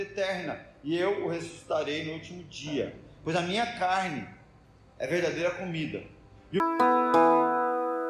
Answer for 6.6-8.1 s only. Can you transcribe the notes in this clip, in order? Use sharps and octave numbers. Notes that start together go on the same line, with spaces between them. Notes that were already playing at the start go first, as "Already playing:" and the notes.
Already playing: E4
B3
E3